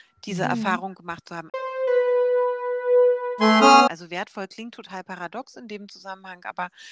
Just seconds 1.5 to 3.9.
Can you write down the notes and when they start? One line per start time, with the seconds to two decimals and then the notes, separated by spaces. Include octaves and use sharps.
1.54 C5
1.87 B4
3.41 A3 G#5 C6
3.61 B3 C#4 D#6 F6